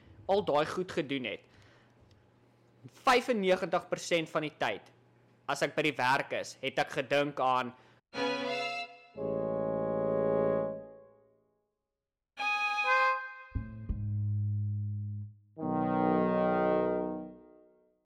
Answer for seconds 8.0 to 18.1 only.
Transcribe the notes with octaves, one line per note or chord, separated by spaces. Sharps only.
C#3 B3 B4 G#5 F6
F5 E6
A1 G#3 G#4 C#5
G#5 D#6
C5
A2
G#2
B1 D#3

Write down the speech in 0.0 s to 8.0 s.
al daai goed gedoen het. 95% van die tyd as ek by die werk is, het ek gedink aan